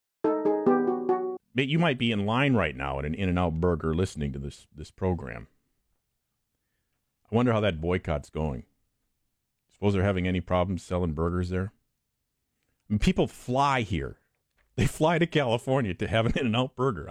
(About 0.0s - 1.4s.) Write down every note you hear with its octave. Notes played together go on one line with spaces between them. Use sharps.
D#4 A4
D#4 G#4
B3 G4
F#4
F#4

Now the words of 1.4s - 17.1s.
you might be in line right now at an In N Out Burger listening to this, this program. I wonder how that boycott's going. Suppose they're having any problems selling burgers there? I mean, people fly here. They fly to California to have an In N Out burger.